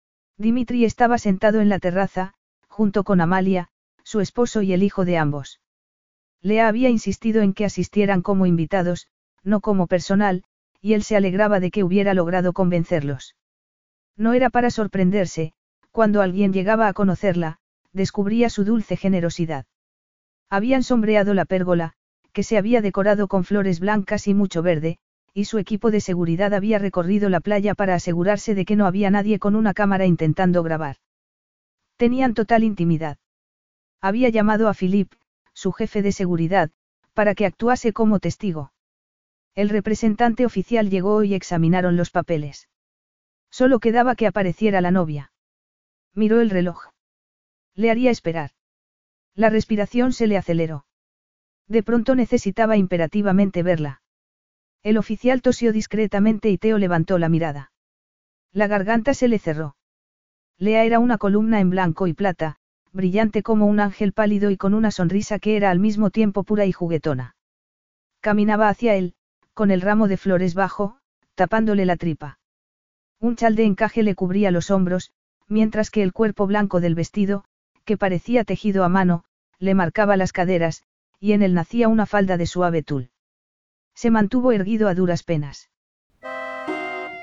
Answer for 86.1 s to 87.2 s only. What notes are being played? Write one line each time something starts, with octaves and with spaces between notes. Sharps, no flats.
C4 C5 D#5 E5
D#4 F#4 F5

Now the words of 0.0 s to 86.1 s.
Dimitri estaba sentado en la terraza, junto con Amalia, su esposo y el hijo de ambos. Lea había insistido en que asistieran como invitados, no como personal, y él se alegraba de que hubiera logrado convencerlos. No era para sorprenderse, cuando alguien llegaba a conocerla, descubría su dulce generosidad. Habían sombreado la pérgola, que se había decorado con flores blancas y mucho verde, y su equipo de seguridad había recorrido la playa para asegurarse de que no había nadie con una cámara intentando grabar. Tenían total intimidad. Había llamado a Philip, su jefe de seguridad, para que actuase como testigo. El representante oficial llegó y examinaron los papeles. Solo quedaba que apareciera la novia. Miró el reloj. Le haría esperar. La respiración se le aceleró. De pronto necesitaba imperativamente verla. El oficial tosió discretamente y Teo levantó la mirada. La garganta se le cerró. Lea era una columna en blanco y plata, brillante como un ángel pálido y con una sonrisa que era al mismo tiempo pura y juguetona. Caminaba hacia él, con el ramo de flores bajo, tapándole la tripa. Un chal de encaje le cubría los hombros, mientras que el cuerpo blanco del vestido, que parecía tejido a mano, le marcaba las caderas, y en él nacía una falda de suave tul. Se mantuvo erguido a duras penas.